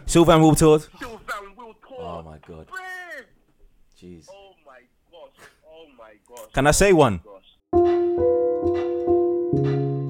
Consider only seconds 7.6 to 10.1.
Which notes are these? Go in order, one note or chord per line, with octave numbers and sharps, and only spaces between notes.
F4
B4
F4
F4
C#3